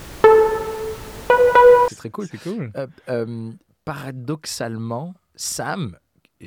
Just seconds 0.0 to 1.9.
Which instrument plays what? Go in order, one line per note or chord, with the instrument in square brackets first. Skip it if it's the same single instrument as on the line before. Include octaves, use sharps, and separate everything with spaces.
[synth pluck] A4
B4
B4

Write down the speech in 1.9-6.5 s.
c'est très cool. C'est cool. Paradoxalement, Sam,